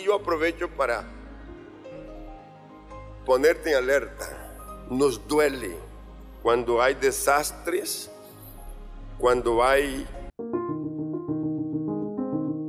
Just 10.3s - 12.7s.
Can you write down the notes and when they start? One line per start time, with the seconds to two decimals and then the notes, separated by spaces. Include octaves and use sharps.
10.39 A#3
10.53 F4
10.68 D#3
10.83 D#3
10.98 D#3
11.13 F4
11.28 D#3
11.43 D#3
11.58 D#3
11.73 D#3
11.88 G#3
12.02 G#3
12.18 C4
12.32 D#3
12.47 D#3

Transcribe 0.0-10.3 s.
yo aprovecho para ponerte en alerta. Nos duele cuando hay desastres, cuando hay